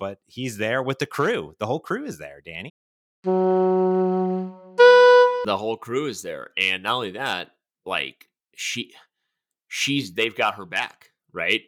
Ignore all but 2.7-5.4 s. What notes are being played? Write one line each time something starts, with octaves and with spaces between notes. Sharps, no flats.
F#3
B4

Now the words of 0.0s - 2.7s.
But he's there with the crew. The whole crew is there, Danny.